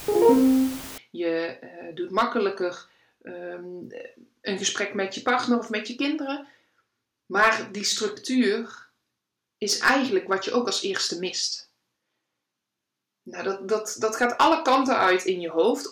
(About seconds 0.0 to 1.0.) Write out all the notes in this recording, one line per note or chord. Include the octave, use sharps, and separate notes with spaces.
G#4
F4
A#4
C4